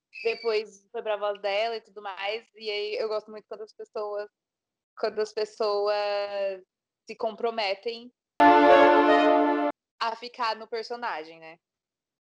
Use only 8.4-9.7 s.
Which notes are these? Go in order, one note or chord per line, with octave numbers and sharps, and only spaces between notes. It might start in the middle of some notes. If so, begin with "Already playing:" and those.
Already playing: D4 F4 A4
C#5
D#5